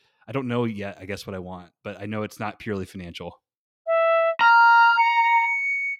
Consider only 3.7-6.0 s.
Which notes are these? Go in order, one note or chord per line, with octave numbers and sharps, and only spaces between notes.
E5
A#5 F6
C#7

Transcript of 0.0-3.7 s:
I don't know yet. I guess what I want, but I know it's not purely financial.